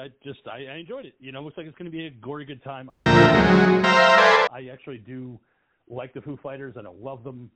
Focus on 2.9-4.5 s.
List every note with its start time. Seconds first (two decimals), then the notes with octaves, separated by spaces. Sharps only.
3.06 D2 A#2 F3 E5 G5 A#5
3.35 F#3 G#3
3.84 C5 E5 F5 G5 A#5
4.18 A4 B4 C5 D5 G#5